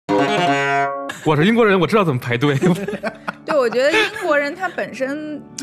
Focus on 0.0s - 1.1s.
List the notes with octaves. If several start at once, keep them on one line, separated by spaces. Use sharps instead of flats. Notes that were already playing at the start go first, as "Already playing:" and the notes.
G2
C#3
G#3
F3
C#3